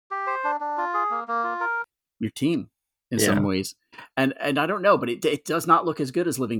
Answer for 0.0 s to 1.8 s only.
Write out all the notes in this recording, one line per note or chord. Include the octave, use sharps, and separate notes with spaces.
G4
C5
D4
D4
F4
G#4
A#3
A#3
F4
A#4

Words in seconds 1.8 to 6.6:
your team in Yeah. some ways, and and I don't know, but it it does not look as good as Living